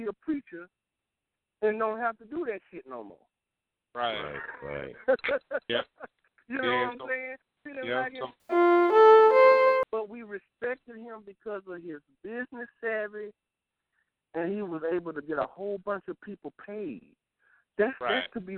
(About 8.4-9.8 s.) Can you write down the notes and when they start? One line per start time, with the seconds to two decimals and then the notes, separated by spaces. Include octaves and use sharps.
8.51 F4
8.93 A4
9.34 C5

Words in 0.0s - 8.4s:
a preacher and don't have to do that shit no more. Right. Right. Right. Yep. You know Yeah, what I'm so- saying? He didn't yeah, like it, so-